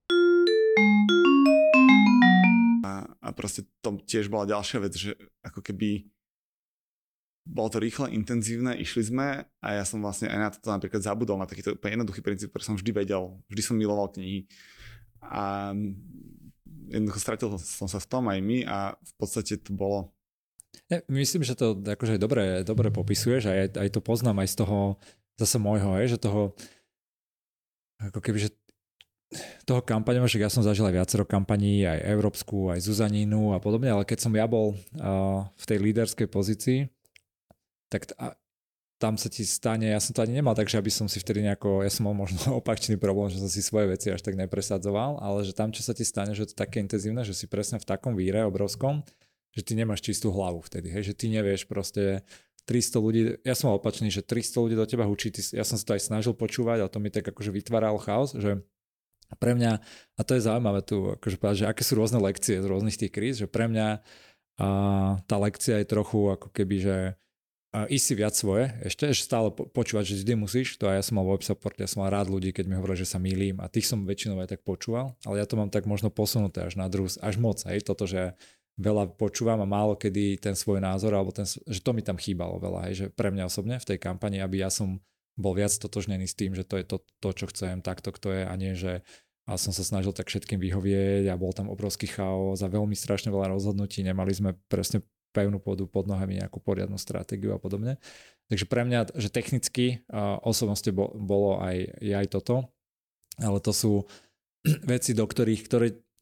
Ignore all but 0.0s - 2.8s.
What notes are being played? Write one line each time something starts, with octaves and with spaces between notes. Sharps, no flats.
F4
A4
G#3
F4
C#4
D#5
C4
G#3
B3
F#3
A#3